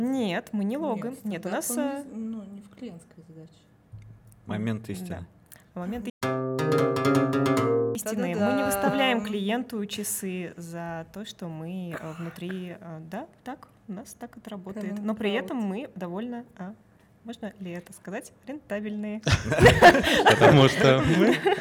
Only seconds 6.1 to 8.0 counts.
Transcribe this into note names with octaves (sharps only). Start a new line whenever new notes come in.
C3
D#3
C#3
C3
C3
C#3
C3
C#3
C3
A#2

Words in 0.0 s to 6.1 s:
Нет, мы не логаем. Нет, у нас э, он не- ну, не в клиентской задаче. Момент Да. истины. момент Да-да-да.